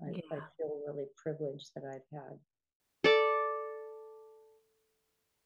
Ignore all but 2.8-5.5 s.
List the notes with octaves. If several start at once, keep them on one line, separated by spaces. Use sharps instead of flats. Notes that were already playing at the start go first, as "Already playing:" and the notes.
A4 D5 D6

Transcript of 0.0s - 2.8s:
i, yeah. I feel really privileged that i've had